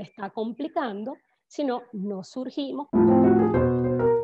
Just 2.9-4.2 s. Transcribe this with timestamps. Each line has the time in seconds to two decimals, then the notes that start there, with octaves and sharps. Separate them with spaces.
2.93 A2 F3 E4
3.08 C4
3.24 F#4
3.39 G#4
3.54 B2 C5
3.84 C5
3.99 A#4